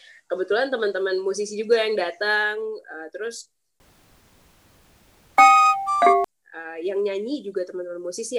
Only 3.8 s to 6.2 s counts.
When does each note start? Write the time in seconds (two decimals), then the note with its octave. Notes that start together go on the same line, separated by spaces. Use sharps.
5.38 G5 D#6
5.87 D6
6.02 G4 F5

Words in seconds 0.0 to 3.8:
kebetulan teman-teman musisi juga yang datang uh, terus